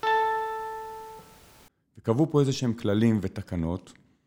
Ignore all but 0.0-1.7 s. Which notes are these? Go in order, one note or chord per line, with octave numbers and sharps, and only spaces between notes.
A4 A5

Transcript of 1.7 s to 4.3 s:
וקבעו פה איזה שהם כללים ותקנות